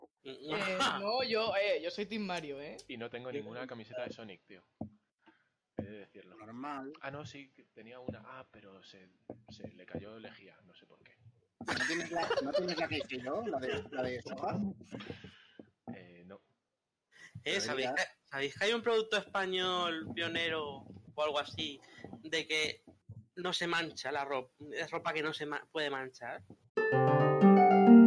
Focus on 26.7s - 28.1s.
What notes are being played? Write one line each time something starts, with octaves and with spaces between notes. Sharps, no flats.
A4
C3
D3
D#4
G3
F#5
F5
A#3